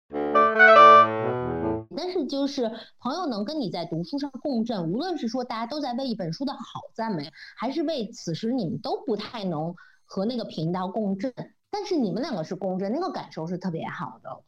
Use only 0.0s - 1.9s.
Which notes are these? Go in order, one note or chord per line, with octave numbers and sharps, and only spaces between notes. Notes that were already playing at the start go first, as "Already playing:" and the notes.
D2
A3 D5
A3 F#5
E5
A2 D5
A2
B2
E2
A2